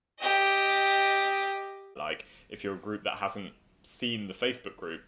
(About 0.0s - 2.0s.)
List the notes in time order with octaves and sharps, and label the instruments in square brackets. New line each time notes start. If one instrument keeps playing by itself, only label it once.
[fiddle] G4 D#5